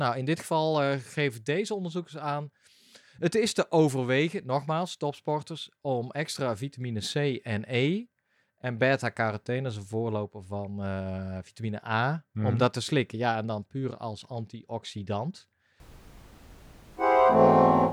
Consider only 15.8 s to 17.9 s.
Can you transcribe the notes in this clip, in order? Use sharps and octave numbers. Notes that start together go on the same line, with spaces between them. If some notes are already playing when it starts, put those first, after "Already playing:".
E4 G4 G#4 C5 F#5
E2 G#2 E3 F#3 A3 C4